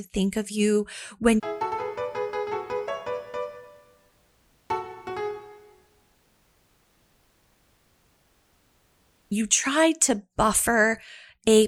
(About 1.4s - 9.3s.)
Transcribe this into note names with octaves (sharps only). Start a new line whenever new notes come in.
E4 G#4
F#4 A4
A4
G#4 B4
B4 D5
G#4 B4
G#4 B4
G#4
F#4 A4
G#4 B4
C#5 E5
B4 D5
B4 D5
F#4 A4
F#4
G#4